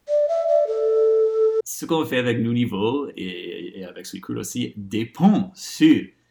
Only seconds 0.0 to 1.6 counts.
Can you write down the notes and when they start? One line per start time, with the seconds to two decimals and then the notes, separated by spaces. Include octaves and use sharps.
0.09 D5
0.28 E5
0.48 D5
0.67 A4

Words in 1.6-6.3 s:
Ce qu'on fait avec nos niveaux et, et avec Sweet aussi dépend sur